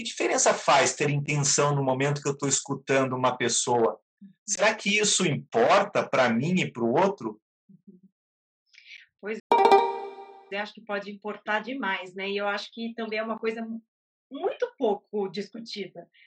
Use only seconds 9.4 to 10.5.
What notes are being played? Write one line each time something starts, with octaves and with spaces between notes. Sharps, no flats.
A#4
G4
A#4
G4
A#4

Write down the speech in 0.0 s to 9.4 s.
diferença faz ter intenção no momento que eu estou escutando uma pessoa? Será que isso importa para mim e para o outro? Pois